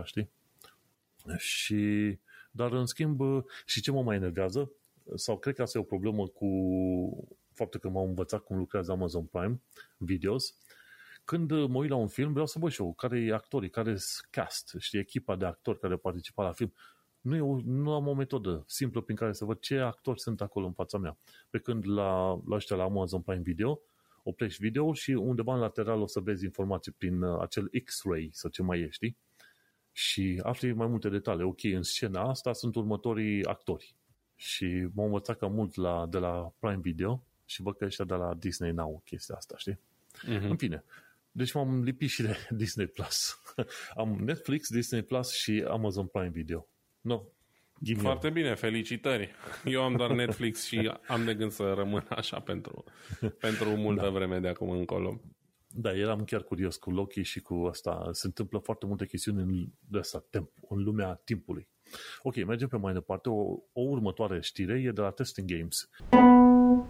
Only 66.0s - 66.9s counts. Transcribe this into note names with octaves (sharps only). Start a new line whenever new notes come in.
B3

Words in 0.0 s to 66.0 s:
știi? Și, dar în schimb, și ce mă mai enervează, sau cred că asta e o problemă cu faptul că m-am învățat cum lucrează Amazon Prime Videos, când mă uit la un film, vreau să văd și eu care e actorii, care e cast, știi, echipa de actori care participa la film. Nu, e o, nu am o metodă simplă prin care să văd ce actori sunt acolo în fața mea. Pe când la, la ăștia la Amazon Prime Video, oprești video și undeva în lateral o să vezi informații prin uh, acel X-ray sau ce mai e, știi? Și afli mai multe detalii. Ok, în scena asta sunt următorii actori. Și m-am învățat cam mult la, de la Prime Video și văd că ăștia de la Disney n-au chestia asta, știi? Uh-huh. În fine, deci m-am lipit și de Disney Plus. Am Netflix, Disney Plus și Amazon Prime Video. No, Foarte bine, felicitări. Eu am doar Netflix și am de gând să rămân așa pentru, pentru multă da. vreme de acum încolo. Da, eram chiar curios cu Loki și cu asta. Se întâmplă foarte multe chestiuni în, de asta, timp, în lumea timpului. Ok, mergem pe mai departe. O, o următoare știre e de la Testing Games.